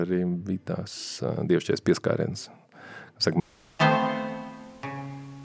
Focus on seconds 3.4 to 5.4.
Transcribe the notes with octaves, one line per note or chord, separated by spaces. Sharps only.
F3 A3 B3 C4 C5
C#3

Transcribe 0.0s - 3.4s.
arī bija tās dievišķais pieskārienas, kas saka